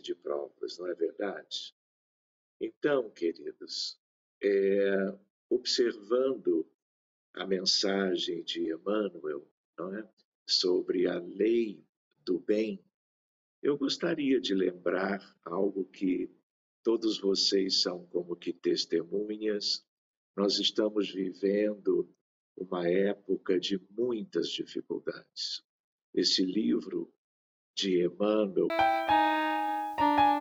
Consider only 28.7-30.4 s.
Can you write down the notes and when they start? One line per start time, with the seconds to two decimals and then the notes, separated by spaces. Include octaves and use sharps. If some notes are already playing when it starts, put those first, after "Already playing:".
Already playing: E4
28.79 G5
29.08 D#4 G#5
29.98 D4 A#5
30.18 G#5